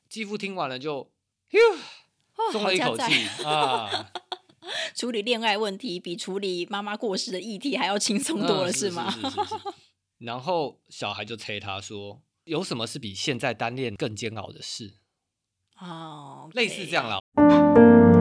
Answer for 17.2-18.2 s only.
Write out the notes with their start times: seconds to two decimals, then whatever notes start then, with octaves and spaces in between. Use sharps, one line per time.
17.37 G2 F3 A3 C4 D4
17.76 A#3